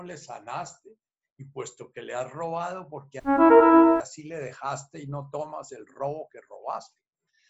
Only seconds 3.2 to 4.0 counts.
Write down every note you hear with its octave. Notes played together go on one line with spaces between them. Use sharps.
C#4
E4
A#4
E4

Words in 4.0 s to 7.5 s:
así le dejaste y no tomas el robo que robaste.